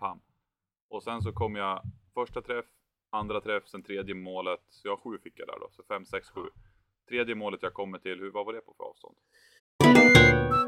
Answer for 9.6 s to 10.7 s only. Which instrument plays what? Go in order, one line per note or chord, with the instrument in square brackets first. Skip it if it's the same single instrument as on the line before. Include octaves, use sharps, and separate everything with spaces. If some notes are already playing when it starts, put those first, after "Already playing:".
[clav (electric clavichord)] D3 E4 [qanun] B3 D5 [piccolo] B5
[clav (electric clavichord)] A#3 D#4 G4 [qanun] B4 [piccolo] C7
[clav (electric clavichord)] D2 A#2 C5 [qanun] C#5 F#5 G5
[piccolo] E6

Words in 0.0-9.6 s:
pam. Och sen så kom jag första träff, andra träff, sen tredje målet, så jag har sju fick jag där då, så 5, 6, 7. Tredje målet jag kommer till, hur, vad var det på för avstånd?